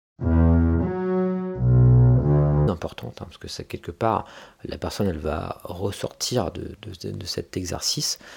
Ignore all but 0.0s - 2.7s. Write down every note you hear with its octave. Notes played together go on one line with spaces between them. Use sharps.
E2
F#3
B1
D2